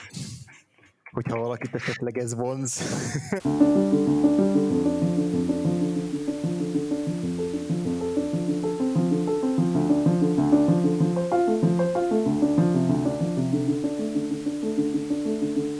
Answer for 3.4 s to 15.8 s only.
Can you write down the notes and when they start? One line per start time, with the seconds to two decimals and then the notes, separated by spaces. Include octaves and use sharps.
3.45 D2
3.60 D4
3.75 G3
3.92 D3
4.07 D2
4.24 D4
4.39 G3
4.54 D3
4.70 F2
4.85 D4
5.02 F3
5.17 D3
5.33 F2
5.49 D4
5.65 F3
5.81 D3
5.96 D3
6.13 D3
6.28 D4
6.43 F3
6.60 D3
6.74 D3
6.91 D4
7.07 F3
7.23 F2
7.38 A4
7.53 D4
7.69 F3
7.85 F2
8.01 A4
8.17 D4
8.33 F3
8.48 D3
8.63 A4
8.80 C4
8.95 F3
9.11 D3
9.27 A4
9.43 C4
9.58 F3
9.74 D2
9.90 D4
10.06 F3
10.21 D3
10.38 D2
10.52 D4
10.68 F3
10.84 D3
11.00 F3
11.16 C5
11.32 F4
11.47 A3
11.63 F3
11.79 C5
11.95 F4
12.11 A3
12.26 D2
12.42 D4
12.58 F3
12.74 C3
12.89 D2
13.05 D4
13.20 F3
13.37 C3
13.53 D3
13.68 D3
13.84 D4
13.99 A3
14.15 D3
14.31 D3
14.46 D4
14.63 A3
14.77 D3
14.94 D3
15.10 D4
15.25 A3
15.42 D3
15.56 D3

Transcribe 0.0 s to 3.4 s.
hogyha valakit esetleg ez vonz,